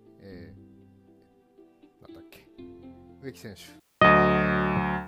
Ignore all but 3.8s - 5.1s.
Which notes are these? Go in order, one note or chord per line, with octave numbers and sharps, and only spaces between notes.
D2 F#3 D#5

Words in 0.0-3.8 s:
えー、なんだっけ？植木選手、